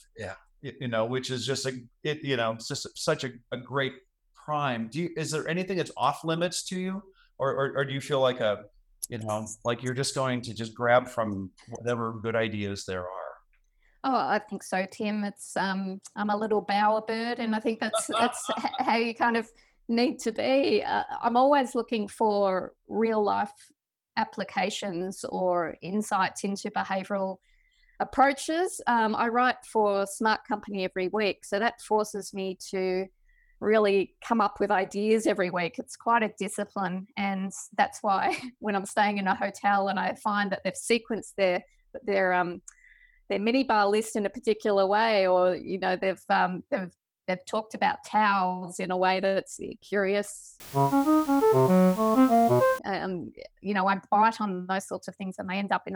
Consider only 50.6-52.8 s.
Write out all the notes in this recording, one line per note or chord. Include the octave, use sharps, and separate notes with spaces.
C#3
C#4
D#4
C#4
A4
C3
F#3
A3
C4
A#3
B2
C5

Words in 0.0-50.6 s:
Yeah, you know, which is just a it you know it's just such a, a great prime. Do you is there anything that's off limits to you, or, or, or do you feel like a you know like you're just going to just grab from whatever good ideas there are Oh, I think so, Tim. It's um, I'm a little bowerbird, and I think that's that's how you kind of need to be. Uh, I'm always looking for real life applications or insights into behavioural approaches. Um, I write for Smart Company every week, so that forces me to really come up with ideas every week. It's quite a discipline. And that's why when I'm staying in a hotel and I find that they've sequenced their their um their minibar list in a particular way, or you know, they've um they've they've talked about towels in a way that's curious.